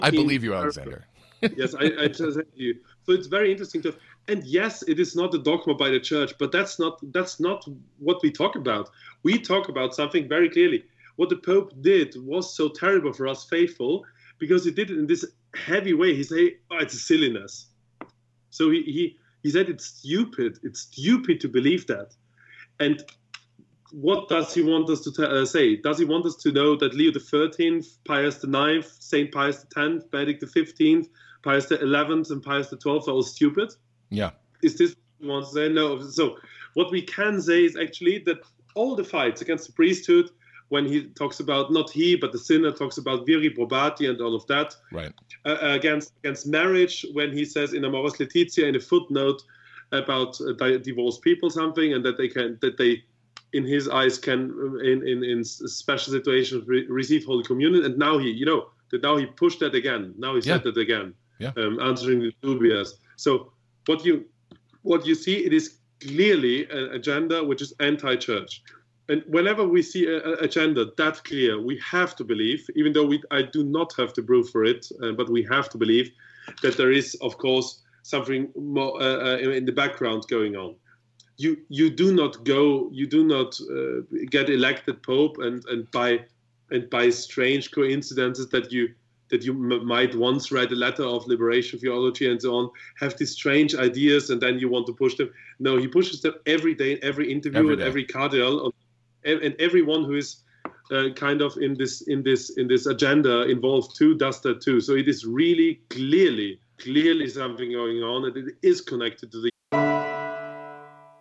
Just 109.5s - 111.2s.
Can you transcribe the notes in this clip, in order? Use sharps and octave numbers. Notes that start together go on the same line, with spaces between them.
D3 E5 B5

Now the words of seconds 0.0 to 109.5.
I believe you, paragraphs. Yes, I, I just you. So it's very interesting to, and yes, it is not a dogma by the church, but that's not that's not what we talk about. We talk about something very clearly. What the Pope did was so terrible for us faithful because he did it in this heavy way. He said, oh, "It's silliness." So he he he said it's stupid. It's stupid to believe that. And what does he want us to t- uh, say? Does he want us to know that Leo XIII, Pius IX, Saint Pius X, Benedict XV, Pius XI, and Pius XII are all stupid? Yeah. Is this what he wants to say? No. So what we can say is actually that all the fights against the priesthood when he talks about not he but the sinner talks about viri probati and all of that Right. uh, against against marriage when he says in Amoris Laetitia in a footnote about uh, di- divorced people something and that they can that they in his eyes can uh, in in, in special situations re- receive holy communion and now he you know that now he pushed that again now he said Yeah. that again Yeah. um, answering the dubious so what you what you see it is clearly an agenda which is anti-church and whenever we see an agenda that clear, we have to believe, even though we, I do not have the proof for it, uh, but we have to believe that there is, of course, something more uh, uh, in the background going on. You you do not go, you do not uh, get elected pope, and and by and by strange coincidences that you that you m- might once read a letter of liberation theology and so on, have these strange ideas, and then you want to push them. No, he pushes them every day, every interview, Every and every cardinal, and, and everyone who is uh, kind of in this in this in this agenda involved too does that too. So it is really clearly clearly something going on, and it is connected to the